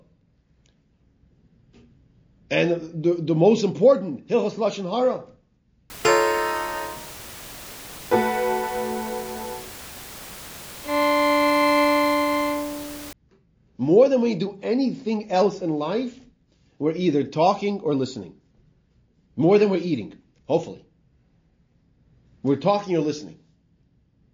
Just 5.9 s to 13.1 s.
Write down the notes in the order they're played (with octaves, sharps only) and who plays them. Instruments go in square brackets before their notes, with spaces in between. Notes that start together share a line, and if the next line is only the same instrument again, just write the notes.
[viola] D#4 [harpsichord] F4 [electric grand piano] A4 C#5
[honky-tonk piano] A3 F#4 A4 B4
[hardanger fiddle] D4 C6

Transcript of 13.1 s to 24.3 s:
More than we do anything else in life, we're either talking or listening. More than we're eating, hopefully. We're talking or listening.